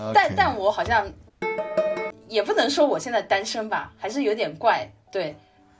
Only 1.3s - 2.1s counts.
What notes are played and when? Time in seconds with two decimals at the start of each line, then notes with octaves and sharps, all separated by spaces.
1.42 A4
1.58 D#5
1.77 D#5
1.97 A4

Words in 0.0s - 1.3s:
但但我好像